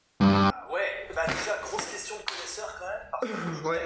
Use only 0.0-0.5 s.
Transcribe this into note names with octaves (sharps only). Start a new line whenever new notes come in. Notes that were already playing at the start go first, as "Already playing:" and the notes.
G2